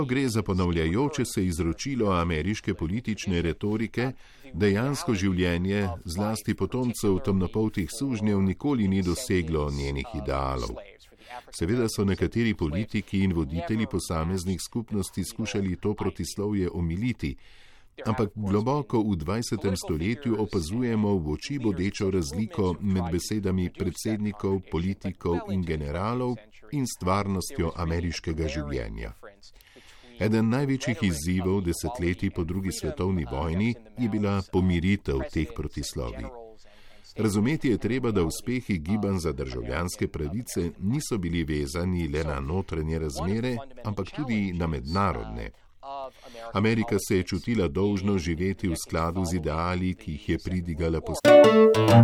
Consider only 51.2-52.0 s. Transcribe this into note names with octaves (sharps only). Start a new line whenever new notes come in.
D4 F#4
A3
A2
G2 A#2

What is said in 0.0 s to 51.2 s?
gre za ponavljajoče se izročilo ameriške politične retorike, dejansko življenje, zlasti potomcev temnopoltih sužnjev, nikoli ni doseglo njenih idealov. Seveda so nekateri politiki in voditelji posameznih skupnosti skušali to protislovje omiliti, ampak globoko v 20. stoletju opazujemo v oči bodečo razliko med besedami predsednikov, politikov in generalov in stvarnostjo ameriškega življenja. Eden največjih izzivov desetletij po drugi svetovni vojni je bila pomiritev teh protislovi. Razumeti je treba, da uspehi gibanj za državljanske pravice niso bili vezani le na notranje razmere, ampak tudi na mednarodne. Amerika se je čutila dolžno živeti v skladu z ideali, ki jih je pridigala po